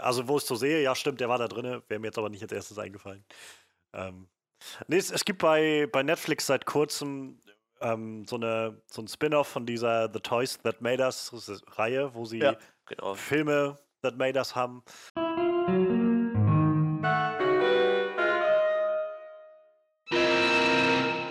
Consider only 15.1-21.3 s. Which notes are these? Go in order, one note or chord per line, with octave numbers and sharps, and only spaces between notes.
E4
F4
F#3
A#3
G#2
D#3
A3 F#5
C#3 D#4 F#4
G3 F#4 B4
G#3 F4
D#5
E3 C4 F4 A#4 D#5 E6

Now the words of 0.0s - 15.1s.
Also, wo ich es so sehe, ja, stimmt, der war da drin. Wäre mir jetzt aber nicht als erstes eingefallen. Ähm, nee, es, es gibt bei, bei Netflix seit kurzem ähm, so, eine, so ein Spin-off von dieser The Toys That Made Us Reihe, wo sie Ja, genau. Filme That Made Us haben.